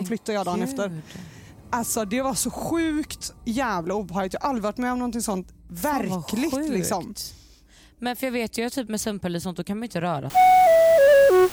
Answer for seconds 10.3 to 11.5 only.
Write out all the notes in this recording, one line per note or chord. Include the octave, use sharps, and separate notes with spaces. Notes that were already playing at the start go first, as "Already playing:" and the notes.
F#5
E5
C#5
D5
C#5
F#4